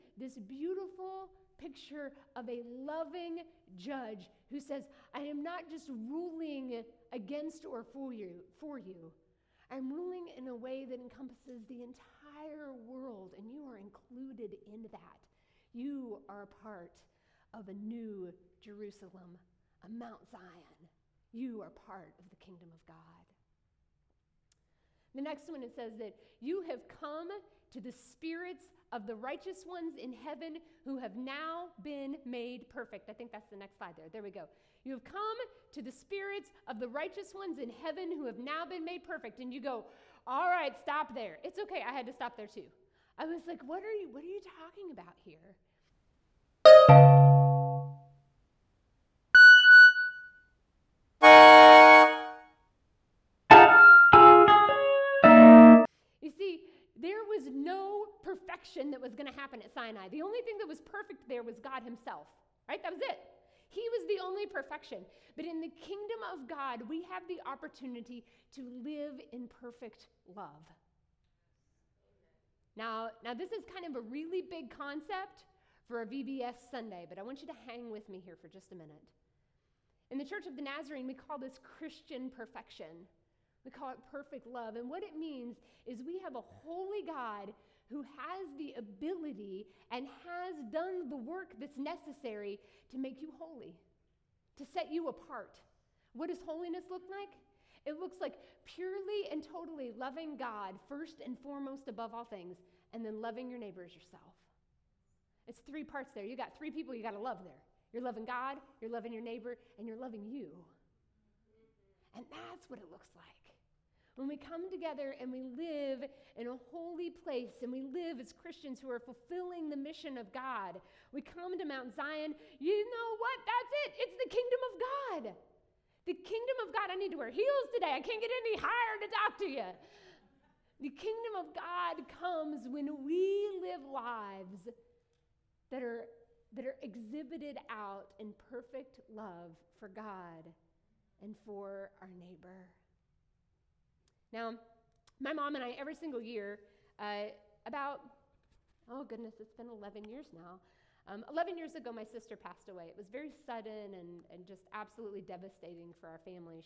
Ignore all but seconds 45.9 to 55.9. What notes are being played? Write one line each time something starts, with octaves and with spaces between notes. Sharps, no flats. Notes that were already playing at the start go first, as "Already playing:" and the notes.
C5 D5 D#5
C#3 B4 F5 A5
F#6
D#4 A#4 F#5 G#5 C#6
D#4 F4 G#4 F#5 A5
F6
F4 G#4 G#5 E6
G#4
C#5
A#3 D#4 D5 E5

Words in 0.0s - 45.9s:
this beautiful picture of a loving judge who says, I am not just ruling against or for you, for you. I'm ruling in a way that encompasses the entire world, and you are included in that. You are a part of a new Jerusalem, a Mount Zion. You are part of the kingdom of God. The next one it says that you have come to the spirits of the righteous ones in heaven who have now been made perfect. I think that's the next slide there. There we go. You have come to the spirits of the righteous ones in heaven who have now been made perfect. And you go, all right, stop there. It's okay. I had to stop there too. I was like, what are you, what are you talking about here?